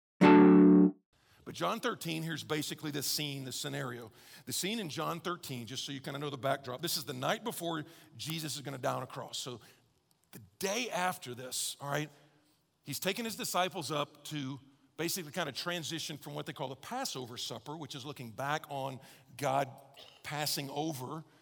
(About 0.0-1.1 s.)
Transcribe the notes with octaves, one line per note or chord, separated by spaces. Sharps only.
F#3 A3 D4 F#4 A4 A5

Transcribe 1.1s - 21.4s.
But John 13, here's basically the scene, the scenario. The scene in John 13, just so you kind of know the backdrop, this is the night before Jesus is going to on a cross. So the day after this, all right, he's taking his disciples up to basically kind of transition from what they call the Passover supper, which is looking back on God passing over